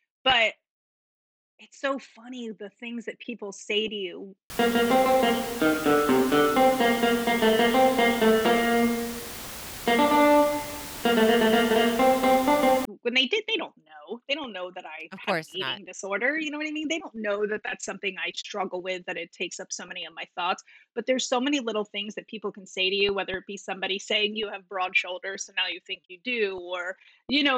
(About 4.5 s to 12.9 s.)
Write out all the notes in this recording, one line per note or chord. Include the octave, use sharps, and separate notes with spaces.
A#3
A#3
C4
C4
A#3
D#3
D3
C3
D3
C4
A#3
A#3
A#3
A3
A#3
C4
A#3
A3
A#3
A#3
D4
D4
A#3
A3
A#3
A3
A#3
A3
A#3
C4
C4
D4
C4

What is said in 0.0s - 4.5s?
but it's so funny the things that people say to you